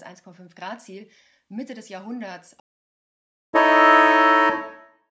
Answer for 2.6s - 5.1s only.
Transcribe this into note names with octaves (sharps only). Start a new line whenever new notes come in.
D#4 E4 A4 C#5 D#5